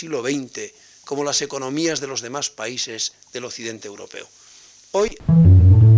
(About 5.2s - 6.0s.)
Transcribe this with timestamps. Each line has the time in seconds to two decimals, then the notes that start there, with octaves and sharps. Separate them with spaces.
5.29 E3
5.45 F#2
5.60 F#2
5.70 A2
5.81 A2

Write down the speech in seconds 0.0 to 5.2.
siglo XX como las economías de los demás países del occidente europeo. Hoy